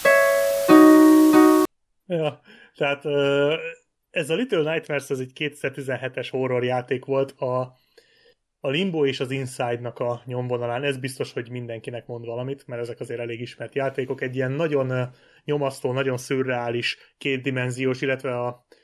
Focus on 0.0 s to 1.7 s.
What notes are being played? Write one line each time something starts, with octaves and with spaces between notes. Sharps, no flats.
C#5 E5
D#4 F#4
D#4 F#4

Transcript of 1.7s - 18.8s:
ja, tehát ez a Little Nightmares, ez egy 2017-es horror játék volt a, a Limbo és az Inside-nak a nyomvonalán. Ez biztos, hogy mindenkinek mond valamit, mert ezek azért elég ismert játékok. Egy ilyen nagyon nyomasztó, nagyon szürreális, kétdimenziós, illetve a